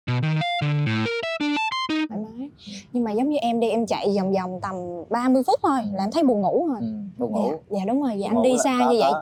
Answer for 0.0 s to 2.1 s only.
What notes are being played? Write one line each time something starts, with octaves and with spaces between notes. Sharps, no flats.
B2
D#3
F5
D3
A2
A#4
E5
D4
A5
C6
D#4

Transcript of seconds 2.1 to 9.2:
thoải mái nhưng mà giống như em đi em chạy vòng vòng tầm 30 phút thôi Ừ. là em thấy buồn ngủ rồi Ừ, buồn ngủ dạ, dạ đúng rồi dạ anh đi xa có- như vậy có.